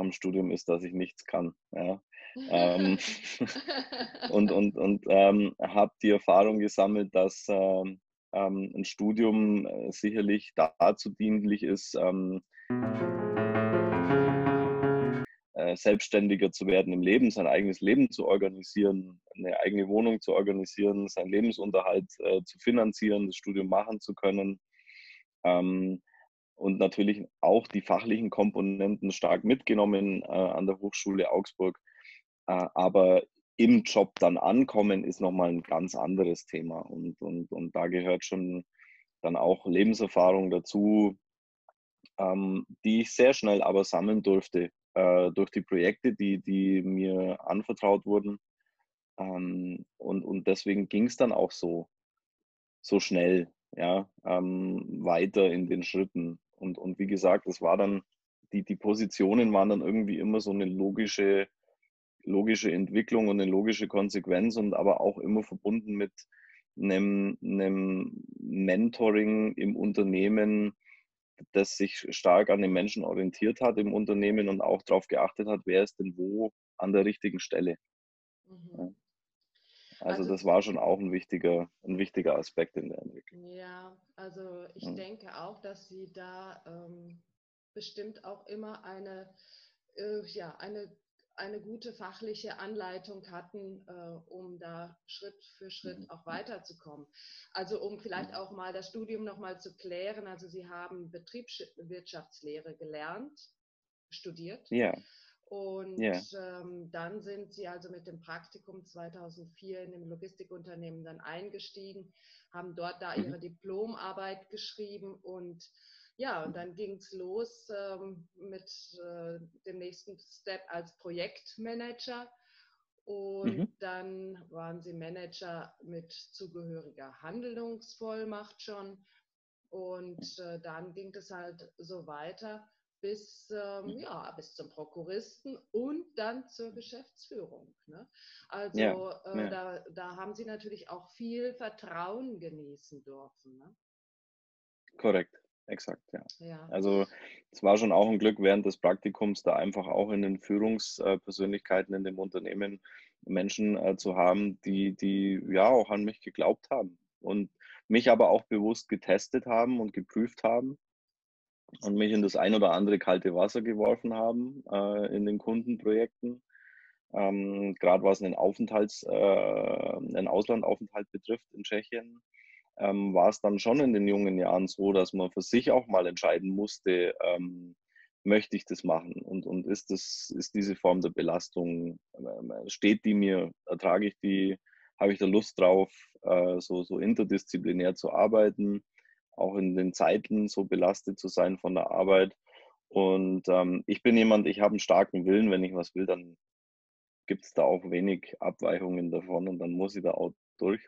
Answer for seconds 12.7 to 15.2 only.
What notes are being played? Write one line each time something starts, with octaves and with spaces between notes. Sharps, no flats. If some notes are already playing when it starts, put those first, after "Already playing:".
Already playing: B2
A2
F3
G#3
A2
A2
F3
F2
C#3
C#3
C#3
C#3
C#3
B2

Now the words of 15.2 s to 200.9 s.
äh, selbstständiger zu werden im Leben, sein eigenes Leben zu organisieren, eine eigene Wohnung zu organisieren, seinen Lebensunterhalt äh, zu finanzieren, das Studium machen zu können. Ähm, und natürlich auch die fachlichen Komponenten stark mitgenommen äh, an der Hochschule Augsburg. Äh, aber im Job dann ankommen ist nochmal ein ganz anderes Thema. Und, und, und da gehört schon dann auch Lebenserfahrung dazu, ähm, die ich sehr schnell aber sammeln durfte äh, durch die Projekte, die, die mir anvertraut wurden. Ähm, und, und deswegen ging es dann auch so, so schnell ja, ähm, weiter in den Schritten. Und, und wie gesagt, es war dann, die, die Positionen waren dann irgendwie immer so eine logische, logische Entwicklung und eine logische Konsequenz und aber auch immer verbunden mit einem, einem Mentoring im Unternehmen, das sich stark an den Menschen orientiert hat im Unternehmen und auch darauf geachtet hat, wer ist denn wo an der richtigen Stelle. Mhm. Ja. Also, also, das war schon auch ein wichtiger, ein wichtiger Aspekt in der Entwicklung. Ja, also ich mhm. denke auch, dass Sie da ähm, bestimmt auch immer eine, äh, ja, eine, eine gute fachliche Anleitung hatten, äh, um da Schritt für Schritt mhm. auch weiterzukommen. Also um vielleicht mhm. auch mal das Studium nochmal zu klären. Also Sie haben Betriebswirtschaftslehre gelernt, studiert. Ja. Und yeah. ähm, dann sind sie also mit dem Praktikum 2004 in dem Logistikunternehmen dann eingestiegen, haben dort da mhm. ihre Diplomarbeit geschrieben und ja, und dann ging es los ähm, mit äh, dem nächsten Step als Projektmanager. Und mhm. dann waren sie Manager mit zugehöriger Handlungsvollmacht schon. Und äh, dann ging es halt so weiter bis, ähm, mhm. ja, bis zum Prokuristen und dann zur Geschäftsführung. Ne? Also ja, äh, ja. Da, da haben Sie natürlich auch viel Vertrauen genießen dürfen. Ne? Korrekt, exakt, ja. ja. Also es war schon auch ein Glück während des Praktikums, da einfach auch in den Führungspersönlichkeiten in dem Unternehmen Menschen äh, zu haben, die, die ja auch an mich geglaubt haben und mich aber auch bewusst getestet haben und geprüft haben und mich in das ein oder andere kalte Wasser geworfen haben äh, in den Kundenprojekten. Ähm, Gerade was einen Aufenthalts, äh, einen Auslandaufenthalt betrifft in Tschechien, ähm, war es dann schon in den jungen Jahren so, dass man für sich auch mal entscheiden musste, ähm, möchte ich das machen? Und, und ist das, ist diese Form der Belastung, äh, steht die mir, ertrage ich die, habe ich da Lust drauf, äh, so, so interdisziplinär zu arbeiten, auch in den Zeiten so belastet zu sein von der Arbeit. Und ähm, ich bin jemand, ich habe einen starken Willen, wenn ich was will, dann gibt es da auch wenig Abweichungen davon und dann muss ich da auch durch